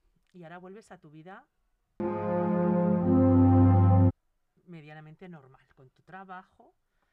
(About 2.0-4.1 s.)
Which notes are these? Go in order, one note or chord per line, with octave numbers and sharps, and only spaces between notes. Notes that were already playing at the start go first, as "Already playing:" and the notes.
Already playing: G#2 F3 G#3
G2 F3 C4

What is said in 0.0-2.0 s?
y ahora vuelves a tu vida